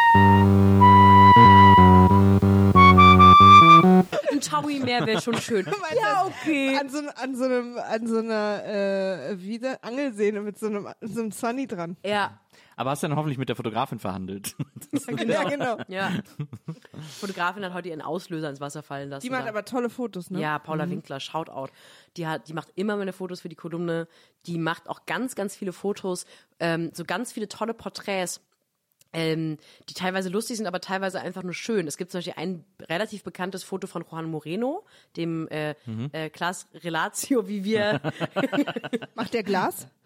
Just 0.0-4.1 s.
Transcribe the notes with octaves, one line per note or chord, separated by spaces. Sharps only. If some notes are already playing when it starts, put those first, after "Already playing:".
Already playing: A#5
G2
B5
A#2
G2
F#2
G2
G2
F#2 C#6
D6
D6
G2
E3
F#3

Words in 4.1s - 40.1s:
ein Taui mehr wäre schon schön. Ja, okay. An so, an so einem, an so einer, äh, wie der Angelsehne mit so einem, so einem Sunny dran. Ja, Aber hast dann hoffentlich mit der Fotografin verhandelt. Ja, genau. ja. Fotografin hat heute ihren Auslöser ins Wasser fallen lassen. Die macht Da- aber tolle Fotos, ne? Ja, Paula Winkler, Shoutout. Die hat, die macht immer meine Fotos für die Kolumne. Die macht auch ganz, ganz viele Fotos, ähm, so ganz viele tolle Porträts. Ähm, die teilweise lustig sind, aber teilweise einfach nur schön. Es gibt zum Beispiel ein relativ bekanntes Foto von Juan Moreno, dem äh, äh, Class Relatio, wie wir Macht der Glas?